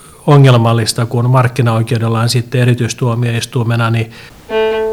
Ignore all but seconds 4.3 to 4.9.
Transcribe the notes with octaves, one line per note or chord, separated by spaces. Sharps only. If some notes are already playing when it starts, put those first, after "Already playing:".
A3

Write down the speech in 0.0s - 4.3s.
ongelmallista, kun markkinaoikeudella on sitten erityistuomioistuimena niin